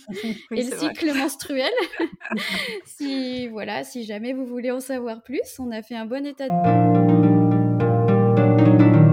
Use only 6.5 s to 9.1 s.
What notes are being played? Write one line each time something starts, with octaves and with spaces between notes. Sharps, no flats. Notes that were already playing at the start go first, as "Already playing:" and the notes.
Already playing: F3
A#2 D4 E4
G3
D#4
G3
G3
A#2
G3
F#3 D4
D#4
F#3
D4 E4
D#3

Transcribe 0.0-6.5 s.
et le cycle menstruel. si voilà, si jamais vous voulez en savoir plus, on a fait un bon état